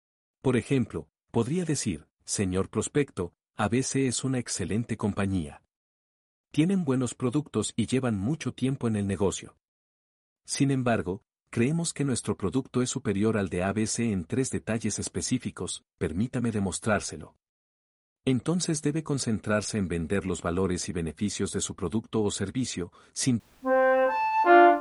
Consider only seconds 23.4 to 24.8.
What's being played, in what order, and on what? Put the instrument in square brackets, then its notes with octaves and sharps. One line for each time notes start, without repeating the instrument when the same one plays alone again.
[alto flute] C4
A5
[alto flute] D4 [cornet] F4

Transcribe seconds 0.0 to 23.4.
Por ejemplo, podría decir, señor prospecto, ABC es una excelente compañía. Tienen buenos productos y llevan mucho tiempo en el negocio. Sin embargo, creemos que nuestro producto es superior al de ABC en tres detalles específicos, permítame demostrárselo. Entonces debe concentrarse en vender los valores y beneficios de su producto o servicio, sin